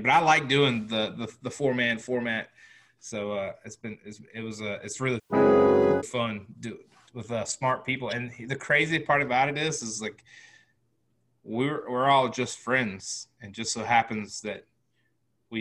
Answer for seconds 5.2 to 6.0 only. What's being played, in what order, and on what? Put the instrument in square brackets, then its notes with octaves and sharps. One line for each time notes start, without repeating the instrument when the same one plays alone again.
[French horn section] F#2 C#3 [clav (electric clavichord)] G#3 C4 E4 [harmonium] G#4 B4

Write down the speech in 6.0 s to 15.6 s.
fun do, with uh, smart people. And the crazy part about it is is like we're we're all just friends, and just so happens that we